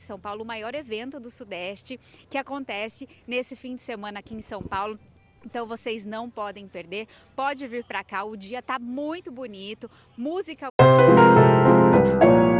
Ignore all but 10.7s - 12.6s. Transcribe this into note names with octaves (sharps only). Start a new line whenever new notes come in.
C3 C5
B4
F3 G#3 C4
A#4
C3 A4
F3 G#3 C4
C2 B4
A#2 F3 A#3 C#5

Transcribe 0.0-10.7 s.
em São Paulo, o maior evento do Sudeste que acontece nesse fim de semana aqui em São Paulo. Então vocês não podem perder. Pode vir para cá, o dia tá muito bonito, música